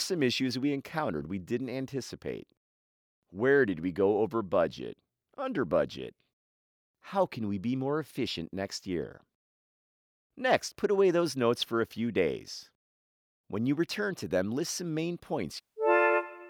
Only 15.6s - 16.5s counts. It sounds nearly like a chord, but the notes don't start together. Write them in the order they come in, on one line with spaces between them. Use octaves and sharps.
A4 D5 A5 F4